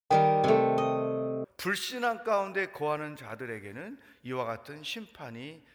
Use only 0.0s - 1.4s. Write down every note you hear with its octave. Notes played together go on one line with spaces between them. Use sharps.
D#3 G3 A#4 G5
C3 A3
D#5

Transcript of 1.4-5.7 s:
불신앙 가운데 거하는 자들에게는 이와 같은 심판이